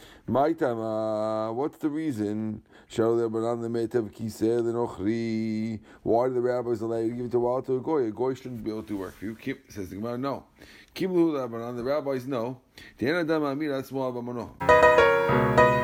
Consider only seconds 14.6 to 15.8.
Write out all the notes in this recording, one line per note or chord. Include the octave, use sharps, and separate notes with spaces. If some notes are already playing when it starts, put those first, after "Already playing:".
Already playing: F2 C#3
B4 D#5
B4 D#5
A#4 C#5
C#2 B2
B4 D#5